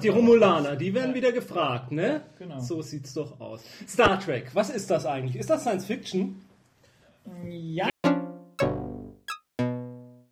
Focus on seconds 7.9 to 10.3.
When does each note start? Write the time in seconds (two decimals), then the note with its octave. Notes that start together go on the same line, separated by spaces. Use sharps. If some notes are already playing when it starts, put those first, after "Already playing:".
8.04 F3 C#4 D4
8.59 G1 B2 D3 C#5 E6
9.28 D#6 E6 G#6
9.59 B2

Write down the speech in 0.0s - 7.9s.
die Romulaner, die werden wieder gefragt, ne? Genau. So sieht's doch aus. Star Trek, was ist das eigentlich? Ist das Science Fiction? Ja,